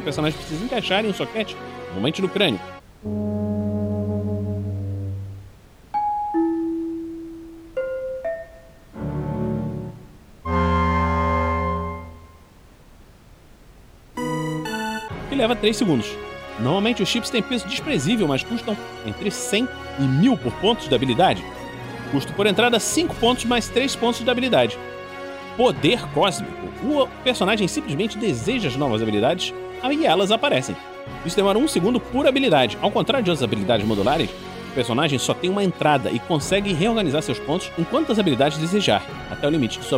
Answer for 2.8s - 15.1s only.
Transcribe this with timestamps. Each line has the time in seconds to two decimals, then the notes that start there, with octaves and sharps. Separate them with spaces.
3.05 G2 G#3
5.94 G#5
6.34 E4
7.77 C5
8.25 E5
8.94 D2 A#2 D3 D#3 F#3 A3
10.46 E2 F3 C6
14.17 D#3 B3 B5
14.65 A3 A5 F#6